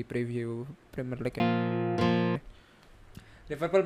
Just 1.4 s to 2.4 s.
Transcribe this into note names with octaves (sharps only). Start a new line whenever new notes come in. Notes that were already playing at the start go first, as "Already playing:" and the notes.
Already playing: A#2 F3 F4
A#2 F3